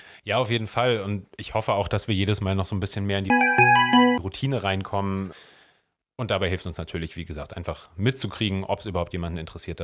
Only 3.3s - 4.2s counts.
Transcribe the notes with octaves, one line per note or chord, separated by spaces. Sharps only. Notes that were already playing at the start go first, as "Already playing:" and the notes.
Already playing: B3 G#5 B5
G5
B2 G#5
B5
B3 B5